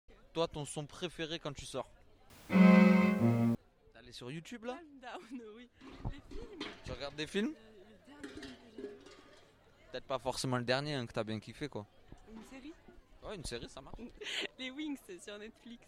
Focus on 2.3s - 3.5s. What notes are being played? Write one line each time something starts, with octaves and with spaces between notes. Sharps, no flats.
F#3 G#3 C5
A#2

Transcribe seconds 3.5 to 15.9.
Allé sur YouTube là? Down, oui. Tu regardes des films? Peut-être pas forcément le dernier hein, que t'as bien kiffé quoi. Une série? Ouais, une série ça marche. Les Wings, c'est sur Netflix.